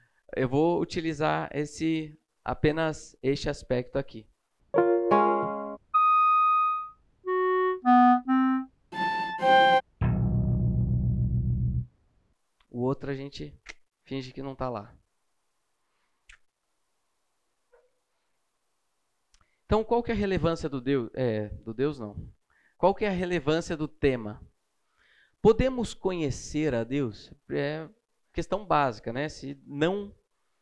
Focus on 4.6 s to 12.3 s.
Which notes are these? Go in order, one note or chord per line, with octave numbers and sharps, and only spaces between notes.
F4 A#4 C#5
G#3 C#4 F5
D#6
F#4
B3
C4
A5
C5 G5
D#1 B1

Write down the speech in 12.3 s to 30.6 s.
O outro a gente finge que não está lá. Então, qual que é a relevância do Deus? É, do Deus não. Qual que é a relevância do tema? Podemos conhecer a Deus? É questão básica, né? Se não